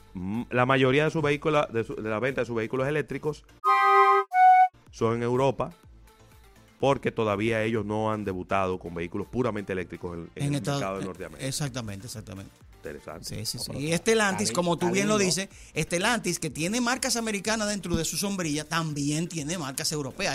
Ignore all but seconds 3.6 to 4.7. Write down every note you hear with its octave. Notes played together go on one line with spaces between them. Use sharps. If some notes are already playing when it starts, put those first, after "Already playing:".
G4 C6 D#6
F#5